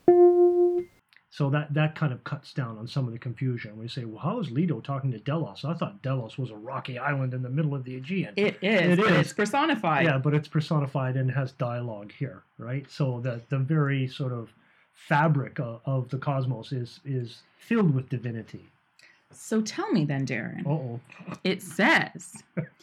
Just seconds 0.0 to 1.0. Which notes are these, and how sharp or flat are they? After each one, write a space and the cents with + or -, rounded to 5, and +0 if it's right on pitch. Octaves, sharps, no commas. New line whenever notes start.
F4 +15